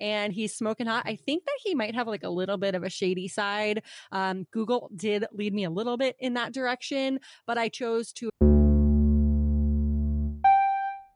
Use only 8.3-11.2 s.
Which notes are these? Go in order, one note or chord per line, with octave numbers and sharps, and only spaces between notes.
D2
G5